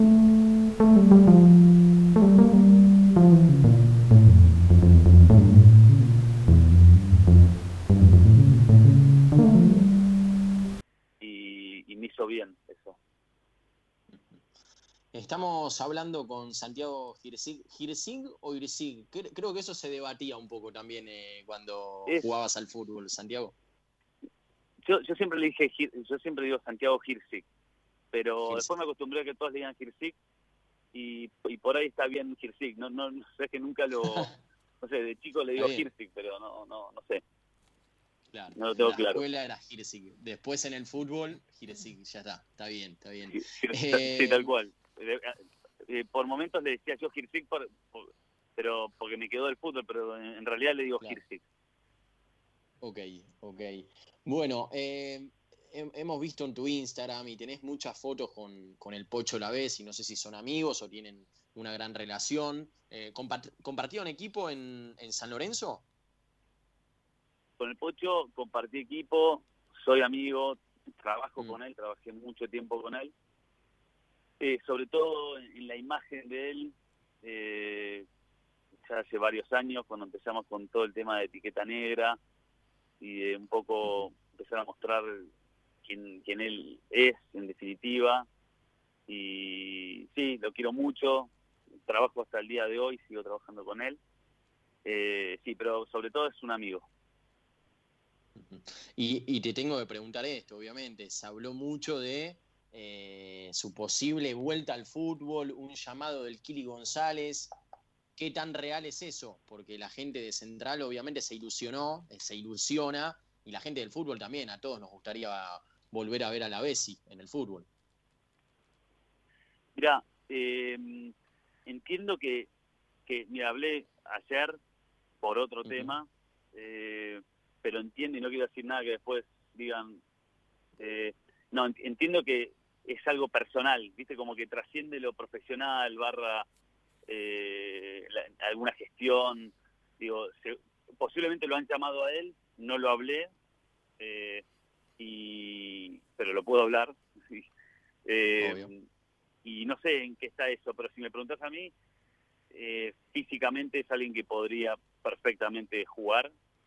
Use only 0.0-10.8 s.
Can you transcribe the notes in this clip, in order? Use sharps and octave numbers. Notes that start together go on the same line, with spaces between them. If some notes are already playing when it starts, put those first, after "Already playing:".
Already playing: A3
A3
G3
G3
F3
A3
G3
A#3
G3
F3
E3
C#3
A#2
A2
F2
E2
F2
F2
F2
E2
F2
E2
A2
G2
A2
C#3
A#2
E2
F2
G2
E2
F2
G2
F2
F2
A2
C#3
A#2
A2
C#3
D3
A#3
A3
F3
G3